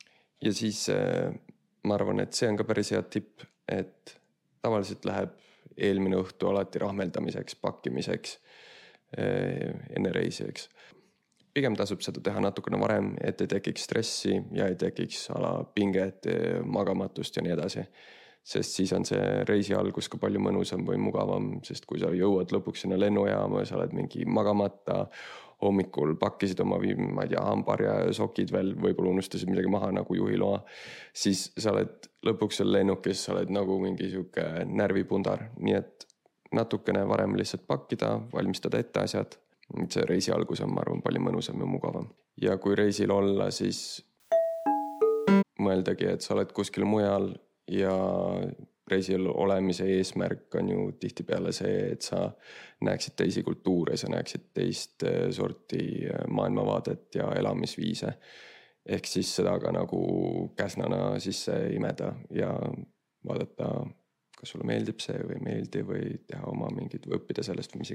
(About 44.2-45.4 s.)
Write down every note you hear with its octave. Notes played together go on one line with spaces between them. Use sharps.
E5
D4
A4
G3